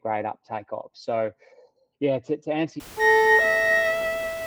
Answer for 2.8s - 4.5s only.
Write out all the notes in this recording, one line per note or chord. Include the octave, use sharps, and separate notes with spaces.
A4 A#6
E5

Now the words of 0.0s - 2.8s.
great uptake of. So, yeah, to, to answer